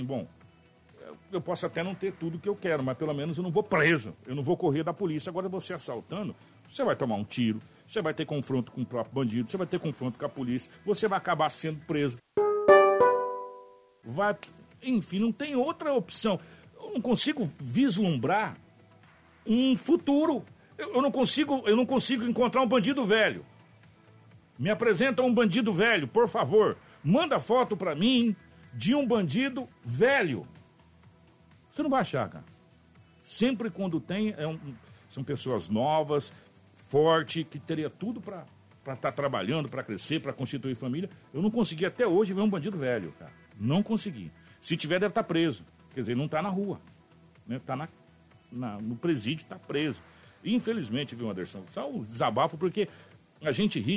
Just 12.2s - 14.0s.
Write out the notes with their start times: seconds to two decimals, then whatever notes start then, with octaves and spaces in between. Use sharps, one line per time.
12.37 G#4
12.68 G4 D5
13.00 B4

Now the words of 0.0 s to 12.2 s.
bom, eu posso até não ter tudo que eu quero, mas pelo menos eu não vou preso, eu não vou correr da polícia. Agora você assaltando, você vai tomar um tiro, você vai ter confronto com o próprio bandido, você vai ter confronto com a polícia, você vai acabar sendo preso,